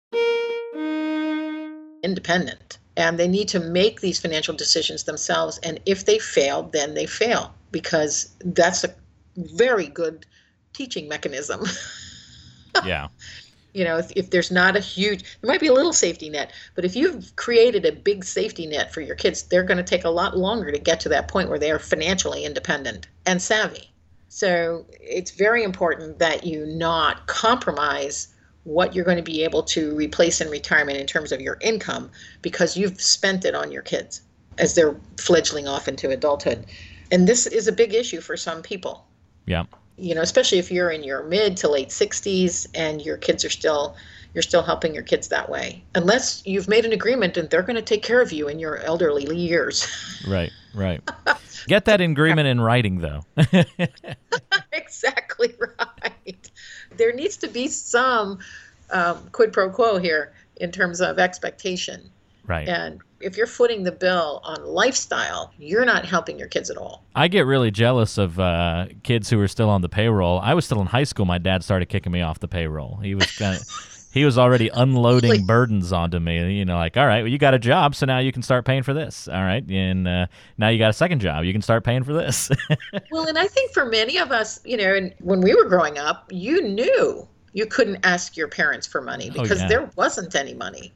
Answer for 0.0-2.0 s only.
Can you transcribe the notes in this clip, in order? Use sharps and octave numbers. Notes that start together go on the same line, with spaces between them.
A#4
D#4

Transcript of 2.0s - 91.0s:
independent and they need to make these financial decisions themselves. And if they fail, then they fail because that's a very good teaching mechanism. yeah. You know, if, if there's not a huge, there might be a little safety net, but if you've created a big safety net for your kids, they're going to take a lot longer to get to that point where they are financially independent and savvy. So it's very important that you not compromise what you're going to be able to replace in retirement in terms of your income because you've spent it on your kids as they're fledgling off into adulthood. And this is a big issue for some people. Yeah. You know, especially if you're in your mid to late 60s and your kids are still you're still helping your kids that way. Unless you've made an agreement and they're going to take care of you in your elderly years. Right, right. Get that agreement in writing though. exactly right. There needs to be some um, quid pro quo here in terms of expectation. Right. And if you're footing the bill on lifestyle, you're not helping your kids at all. I get really jealous of uh, kids who are still on the payroll. I was still in high school. My dad started kicking me off the payroll. He was kind of. he was already unloading like, burdens onto me. You know, like, all right, well, you got a job, so now you can start paying for this. All right, and uh, now you got a second job, you can start paying for this. well, and I think for many of us, you know, and when we were growing up, you knew you couldn't ask your parents for money oh, because oh, yeah. there wasn't any money.